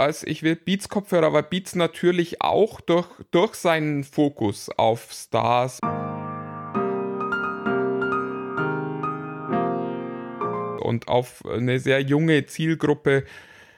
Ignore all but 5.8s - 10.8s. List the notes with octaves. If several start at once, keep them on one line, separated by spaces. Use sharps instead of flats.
G#2 D#3 A#3 D6
C3 G3 A#3 D#6
D#6
F6
D#6
C3 G3 A#3 F6
F6
D#6
C3 D#3 G#3 F6
D#6
C3 F3 A#3
A#2 F3 G#3 D6
C6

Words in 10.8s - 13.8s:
und auf eine sehr junge Zielgruppe